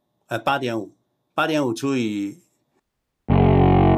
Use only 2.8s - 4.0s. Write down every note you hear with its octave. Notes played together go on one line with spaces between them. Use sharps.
F#1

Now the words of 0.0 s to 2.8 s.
呃，八点五，八点五除以